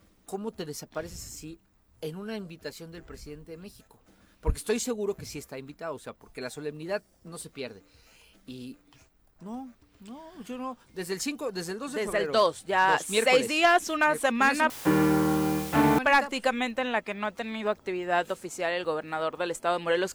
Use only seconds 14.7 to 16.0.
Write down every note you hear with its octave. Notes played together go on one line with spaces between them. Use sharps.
D#2 D#3 G3
D#2 D3 A3 D4